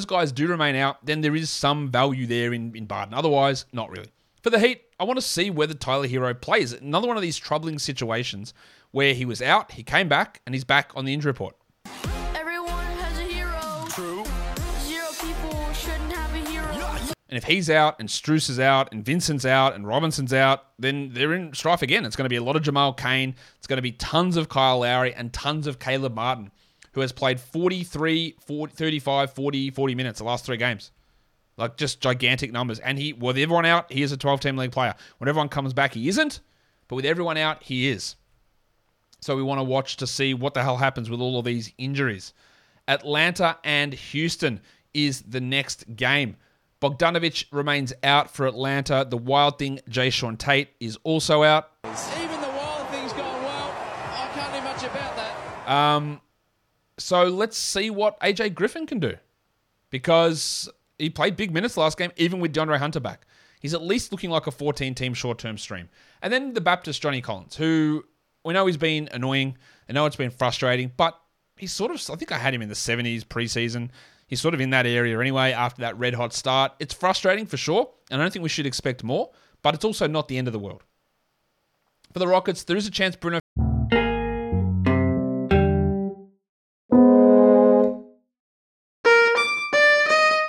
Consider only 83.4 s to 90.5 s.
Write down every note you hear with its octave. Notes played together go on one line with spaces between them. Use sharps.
D1 A2 C3
G#1 A#3 G#4
F#2
C3
G3
E2 D3 G3
G#3 B3 C5
A#4
D6
D5
D#5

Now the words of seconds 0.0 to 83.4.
guys do remain out, then there is some value there in, in Barton. Otherwise, not really. For the Heat, I want to see whether Tyler Herro plays. Another one of these troubling situations where he was out, he came back, and he's back on the injury report. Everyone has a hero. True. Zero people shouldn't have a hero. And if he's out, and Strus is out, and Vincent's out, and Robinson's out, then they're in strife again. It's going to be a lot of Jamal Cain. It's going to be tons of Kyle Lowry and tons of Caleb Martin, who has played 43, 40, 35, 40, 40 minutes the last three games. Like just gigantic numbers. And he, with everyone out, he is a 12 team league player. When everyone comes back, he isn't. But with everyone out, he is. So we want to watch to see what the hell happens with all of these injuries. Atlanta and Houston is the next game. Bogdanovic remains out for Atlanta. The wild thing, Jae'Sean Tate, is also out. Even the wild thing's gone well. I can't do much about that. Um, so let's see what AJ Griffin can do. Because he played big minutes last game, even with DeAndre Hunter back. He's at least looking like a 14 team short term stream. And then the Baptist, Johnny Collins, who we know he's been annoying. I know it's been frustrating, but he's sort of, I think I had him in the 70s preseason. He's sort of in that area anyway after that red hot start. It's frustrating for sure, and I don't think we should expect more, but it's also not the end of the world. For the Rockets, there is a chance Bruno